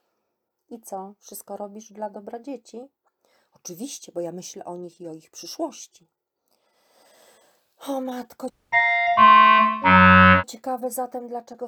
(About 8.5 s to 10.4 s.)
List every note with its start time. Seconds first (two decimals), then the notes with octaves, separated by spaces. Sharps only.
8.72 F5 A#5 A#6
9.17 A3 C6 C#6
9.84 F#2 F#3 A#5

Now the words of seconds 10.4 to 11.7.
ciekawe zatem, dlaczego